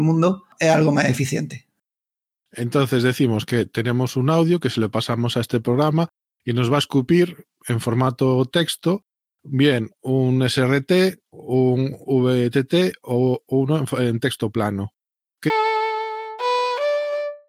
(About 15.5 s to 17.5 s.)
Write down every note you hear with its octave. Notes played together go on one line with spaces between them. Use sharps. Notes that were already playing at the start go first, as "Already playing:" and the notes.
Already playing: A4
B4
D5